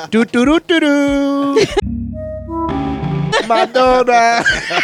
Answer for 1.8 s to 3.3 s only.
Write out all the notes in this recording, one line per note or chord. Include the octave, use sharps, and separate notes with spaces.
C2 F#2 A#3
D#5
E4
D2 C#4 G4
D3 F3